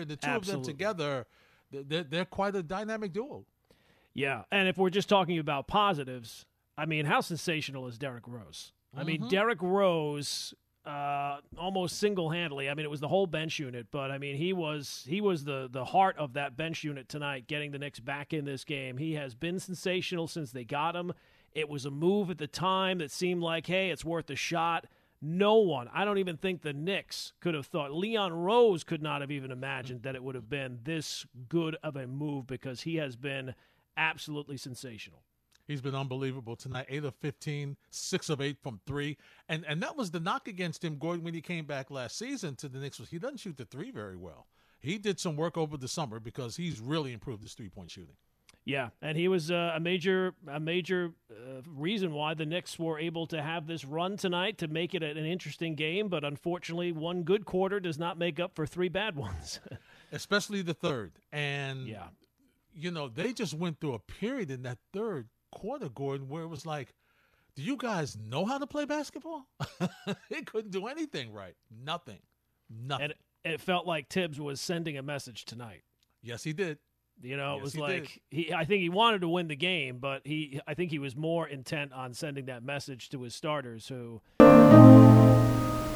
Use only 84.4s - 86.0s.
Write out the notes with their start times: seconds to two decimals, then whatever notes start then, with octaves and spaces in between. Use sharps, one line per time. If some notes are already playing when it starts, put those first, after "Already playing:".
Already playing: D#3 A#3 C4 D4
84.71 A#2 A3 C4 D#4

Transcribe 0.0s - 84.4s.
The two Absolutely. of them together, they're, they're quite a dynamic duo. Yeah. And if we're just talking about positives, I mean, how sensational is Derrick Rose? I mean, mm-hmm. Derrick Rose uh, almost single-handedly. I mean, it was the whole bench unit, but I mean, he was he was the the heart of that bench unit tonight, getting the Knicks back in this game. He has been sensational since they got him. It was a move at the time that seemed like, hey, it's worth a shot. No one, I don't even think the Knicks could have thought. Leon Rose could not have even imagined that it would have been this good of a move because he has been absolutely sensational. He's been unbelievable tonight. Eight of 15, six of eight from three. And and that was the knock against him, Gordon, when he came back last season to the Knicks was he doesn't shoot the three very well. He did some work over the summer because he's really improved his three point shooting. Yeah, and he was uh, a major a major uh, reason why the Knicks were able to have this run tonight to make it an interesting game. But unfortunately, one good quarter does not make up for three bad ones. Especially the third, and yeah, you know they just went through a period in that third quarter, Gordon, where it was like, do you guys know how to play basketball? they couldn't do anything right. Nothing. Nothing. And it felt like Thibs was sending a message tonight. Yes, he did. You know, yes, it was he like did. he I think he wanted to win the game, but he I think he was more intent on sending that message to his starters who